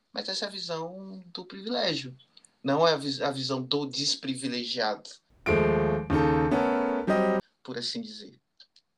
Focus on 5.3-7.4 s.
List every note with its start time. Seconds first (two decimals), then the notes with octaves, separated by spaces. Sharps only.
5.46 D#2 F3 G#3 A3 D7
6.10 D#2 C#3 D#4 A4
6.51 A3 B3 C#4 A4 A#4
7.07 F#3 G3 C4 G4 D#5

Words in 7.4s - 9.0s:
por assim dizer.